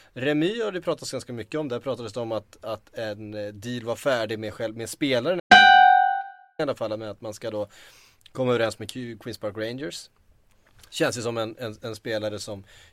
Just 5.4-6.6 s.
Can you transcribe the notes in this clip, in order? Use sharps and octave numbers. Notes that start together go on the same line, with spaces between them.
F#5 G5